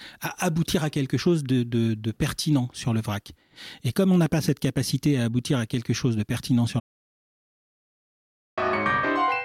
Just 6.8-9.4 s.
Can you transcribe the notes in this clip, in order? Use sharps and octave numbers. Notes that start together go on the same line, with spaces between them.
G#1 D#2 F#4 D#5 E5
G#2 C#5 C#7
G1 C2 C#6 D6 G6 A#6
D4 E4 G4 C5 D#5
F5 F#5 C6
B4 G5 C7 E7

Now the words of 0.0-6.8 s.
à aboutir à quelque chose de, de, de pertinent sur le vrac. Et comme on n'a pas cette capacité à aboutir à quelque chose de pertinent sur